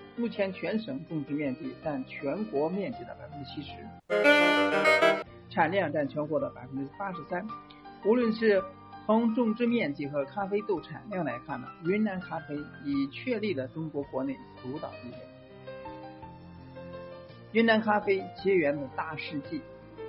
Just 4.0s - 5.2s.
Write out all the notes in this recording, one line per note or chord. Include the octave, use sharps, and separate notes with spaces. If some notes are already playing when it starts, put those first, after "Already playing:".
F3 G#3
G#2 D4
F3 G#3
G2
D#3 G3
G2 D#4
D#3 G3 E4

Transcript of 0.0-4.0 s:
目前，全省种植面积占全国面积的百分之七十。